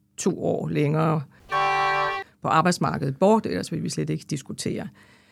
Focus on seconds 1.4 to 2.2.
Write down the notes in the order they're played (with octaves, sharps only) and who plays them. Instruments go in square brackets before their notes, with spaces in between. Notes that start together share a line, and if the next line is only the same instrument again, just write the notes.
[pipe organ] D3 D5 G5 [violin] G4 [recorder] C#6